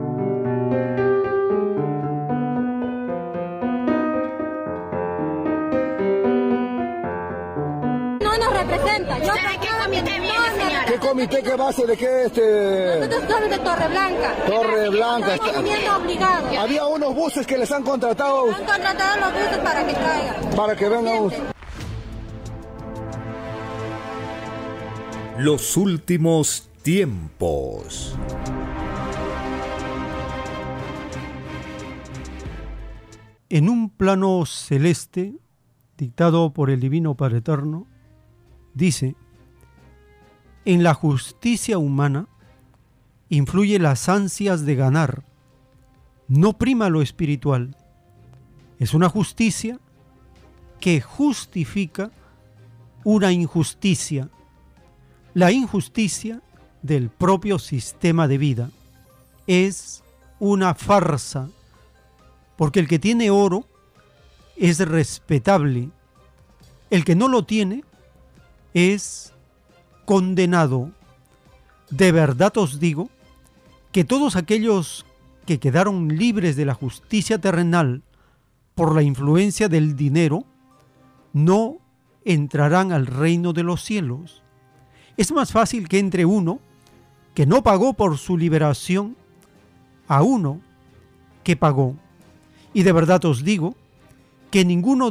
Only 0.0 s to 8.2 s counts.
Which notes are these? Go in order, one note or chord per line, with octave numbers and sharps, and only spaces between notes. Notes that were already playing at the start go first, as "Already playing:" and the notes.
Already playing: B2 D3
G3
B2
C4
G4
G4
G#3
D3
D3
B3
B3
B4
F3
F3
B3
D#4
C4
D#4
F2
F2
D#3
D#4
C4
G3
B3
B3
F4
F2
F2
D3
B3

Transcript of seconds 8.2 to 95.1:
no nos representan. Yo qué comité viene, ¿Qué comité, qué base, de qué este...? Nosotros somos de Torre Blanca. Torre Blanca. Está... obligado. Había unos buses que les han contratado... Han contratado los buses para que traigan. Para que vengan... Los últimos tiempos. En un plano celeste, dictado por el Divino Padre Eterno, dice, en la justicia humana influye las ansias de ganar, no prima lo espiritual. Es una justicia que justifica una injusticia, la injusticia del propio sistema de vida. Es una farsa, porque el que tiene oro es respetable, el que no lo tiene es condenado. De verdad os digo que todos aquellos que quedaron libres de la justicia terrenal por la influencia del dinero, no entrarán al reino de los cielos. Es más fácil que entre uno que no pagó por su liberación a uno que pagó. Y de verdad os digo que ninguno